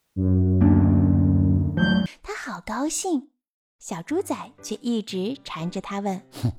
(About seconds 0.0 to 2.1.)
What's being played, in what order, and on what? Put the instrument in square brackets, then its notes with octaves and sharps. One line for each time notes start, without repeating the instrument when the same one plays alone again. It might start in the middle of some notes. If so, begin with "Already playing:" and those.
[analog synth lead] F#2
[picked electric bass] D2 A#3 D4
[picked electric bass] F3 F#3 A3 [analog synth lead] G6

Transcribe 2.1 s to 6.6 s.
他好高兴。小猪仔却一直缠着他问：